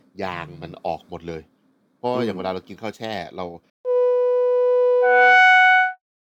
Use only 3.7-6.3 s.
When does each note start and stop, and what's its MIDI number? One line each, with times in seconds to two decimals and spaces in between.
3.86 5.34 71
5.05 5.90 78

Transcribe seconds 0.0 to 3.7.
ยางมันออกหมดเลยเพราะว่าอืมอย่างเวลาเรากินข้าวแช่ เรา